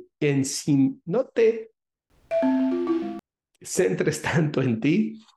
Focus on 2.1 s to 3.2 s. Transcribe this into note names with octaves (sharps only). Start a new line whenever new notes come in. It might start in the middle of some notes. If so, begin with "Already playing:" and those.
E5
C4
C4
F4
E4
G#3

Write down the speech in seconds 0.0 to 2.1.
no te,